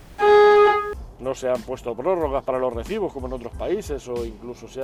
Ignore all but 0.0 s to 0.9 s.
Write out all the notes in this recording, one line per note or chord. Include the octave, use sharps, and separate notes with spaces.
G#4